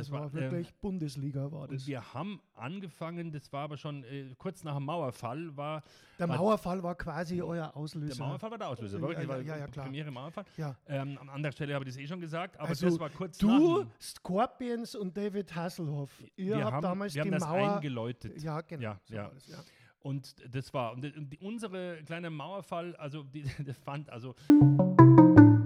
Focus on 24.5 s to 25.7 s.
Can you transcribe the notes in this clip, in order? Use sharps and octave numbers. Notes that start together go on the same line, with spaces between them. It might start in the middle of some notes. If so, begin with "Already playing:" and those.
Already playing: D4
C#3
F#3
C3 E4
F3 D#4
A2 D4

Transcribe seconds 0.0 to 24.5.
Das war, war, wirklich Bundesliga war das. Und wir haben angefangen, das war aber schon äh, kurz nach dem Mauerfall, war Der Mauerfall war quasi euer Auslöser. Der Mauerfall war der Auslöser, Ja, wirklich, ja, war ja, ja, klar. Premiere Mauerfall. Ja. Ähm, an anderer Stelle habe ich das eh schon gesagt, aber also das war kurz du, nach. Scorpions und David Hasselhoff, ihr wir habt haben, damals wir haben die das Mauer... eingeläutet. Ja, genau. Ja, so ja. war das, ja. Und das war, und die, unsere kleine Mauerfall, also die, das fand, also